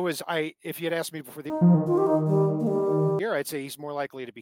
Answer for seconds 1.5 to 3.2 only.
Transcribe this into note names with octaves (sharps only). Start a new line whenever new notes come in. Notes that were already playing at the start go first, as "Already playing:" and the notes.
Already playing: D#4
F3
D#3
D#3 F4
G4
D#4
G3
A#3
D#3 G3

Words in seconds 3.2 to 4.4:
year, I'd say he's more likely to be